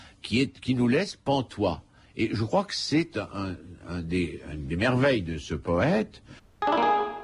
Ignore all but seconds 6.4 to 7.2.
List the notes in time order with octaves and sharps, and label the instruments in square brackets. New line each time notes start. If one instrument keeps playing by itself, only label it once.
[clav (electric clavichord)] G#4
D4
E4
A#3
G#4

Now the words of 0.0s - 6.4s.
qui, est, qui nous laisse pantois. Et je crois que c'est un, un des, une des merveilles de ce poète,